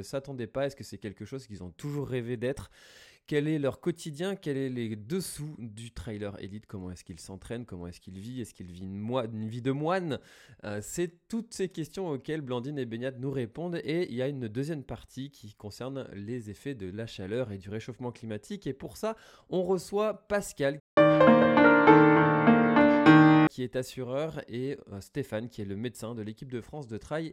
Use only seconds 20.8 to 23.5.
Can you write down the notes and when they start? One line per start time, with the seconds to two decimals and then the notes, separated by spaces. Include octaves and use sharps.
20.97 D#3 D5
21.20 C5
21.27 A#3
21.42 C5
21.57 D4
21.64 A#4
21.87 D#3 A4
22.16 D#3
22.47 A#3
22.76 D4
23.06 D#3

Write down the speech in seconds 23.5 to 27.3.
qui est assureur et euh, Stéphane qui est le médecin de l'équipe de France de trail.